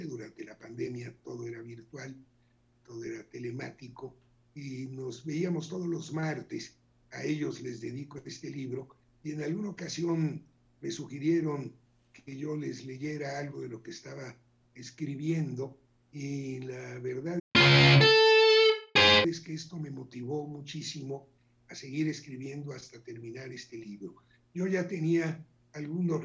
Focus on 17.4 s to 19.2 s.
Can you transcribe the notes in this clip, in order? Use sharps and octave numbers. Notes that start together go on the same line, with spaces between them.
C#3 F4
A4
G#4 C5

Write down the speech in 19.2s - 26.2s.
es que esto me motivó muchísimo a seguir escribiendo hasta terminar este libro. Yo ya tenía algunos